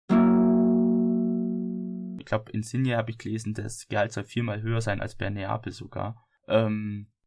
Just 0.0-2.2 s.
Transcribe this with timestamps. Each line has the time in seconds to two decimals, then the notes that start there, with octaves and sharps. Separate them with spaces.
0.09 F#3 A#3 E4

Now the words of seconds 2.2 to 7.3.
Ich glaube, Insigne habe ich gelesen, das Gehalt soll viermal höher sein als bei Neapel sogar. Ähm,